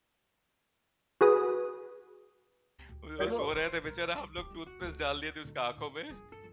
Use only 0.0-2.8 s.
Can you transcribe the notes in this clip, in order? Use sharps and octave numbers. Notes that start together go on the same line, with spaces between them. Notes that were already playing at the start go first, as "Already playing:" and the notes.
F#4 G#4 B4 D#6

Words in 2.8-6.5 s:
वो सो रहे थे बेचारा हम लोग टूथपेस्ट डाल दिए थे उसका आँखों में